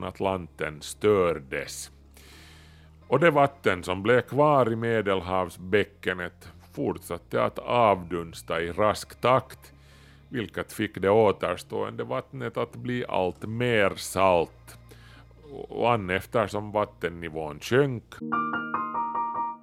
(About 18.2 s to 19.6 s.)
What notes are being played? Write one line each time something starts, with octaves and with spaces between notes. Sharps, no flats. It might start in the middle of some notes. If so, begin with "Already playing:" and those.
Already playing: D#3 A#3
D6 F6
D6 F6
C6 D#6
A#5 D6
A#5 D6
A#5 D6